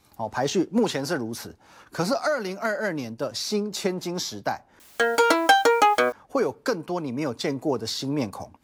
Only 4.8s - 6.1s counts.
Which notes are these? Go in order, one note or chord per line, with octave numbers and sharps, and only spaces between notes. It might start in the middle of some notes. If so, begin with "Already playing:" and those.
A#3
A#4
E4
G5
A#4
G#4
B2